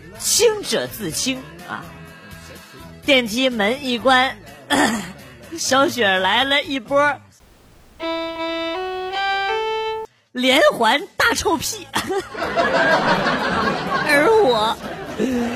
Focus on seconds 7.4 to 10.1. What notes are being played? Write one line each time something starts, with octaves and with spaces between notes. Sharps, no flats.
E4
E4
F#4
G4
A4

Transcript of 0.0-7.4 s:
清者自清啊！电梯门一关，小雪来了一波